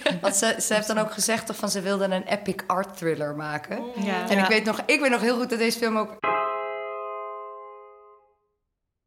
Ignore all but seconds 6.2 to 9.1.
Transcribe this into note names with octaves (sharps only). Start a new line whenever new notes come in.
G#4 C5 E5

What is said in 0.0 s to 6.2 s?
Ja. Want ze, ze heeft dan ook gezegd toch van ze wilde een epic art thriller maken. Ja. En ik weet, nog, ik weet nog heel goed dat deze film ook...